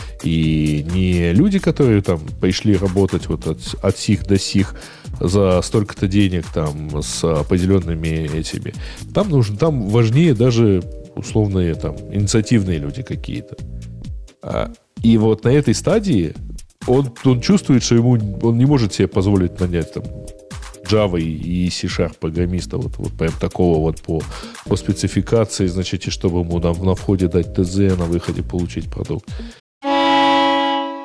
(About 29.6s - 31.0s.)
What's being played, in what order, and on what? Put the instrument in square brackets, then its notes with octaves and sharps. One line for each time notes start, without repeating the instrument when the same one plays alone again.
[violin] C#4 E4